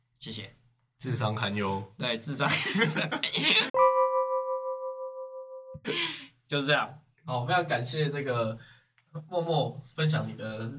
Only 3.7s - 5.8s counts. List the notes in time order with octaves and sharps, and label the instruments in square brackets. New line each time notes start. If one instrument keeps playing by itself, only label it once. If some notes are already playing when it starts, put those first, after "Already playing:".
[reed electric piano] C5 B5 D6